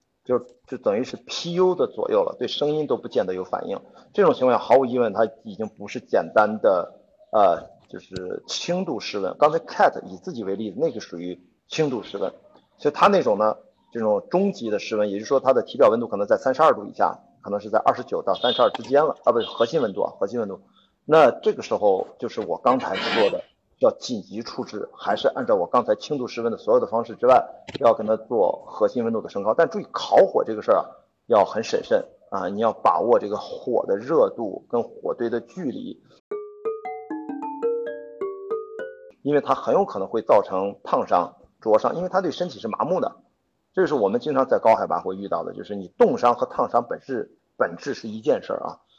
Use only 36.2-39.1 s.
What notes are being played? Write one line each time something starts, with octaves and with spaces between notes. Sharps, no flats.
G#4
A4
F#5
D#4
C#4
A5
A#4
D5
G4
A4
C5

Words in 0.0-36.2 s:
就就等于是 PU 的左右了，对声音都不见得有反应。这种情况下，毫无疑问，他已经不是简单的呃。就是轻度失温，刚才 Cat 以自己为例子，那个属于轻度失温，所以他那种呢，这种中级的失温，也就是说他的体表温度可能在三十二度以下，可能是在二十九到三十二之间了啊，不是核心温度啊，核心温度。那这个时候就是我刚才说的，要紧急处置，还是按照我刚才轻度室温的所有的方式之外，要跟它做核心温度的升高。但注意，烤火这个事儿啊，要很审慎啊，你要把握这个火的热度跟火堆的距离，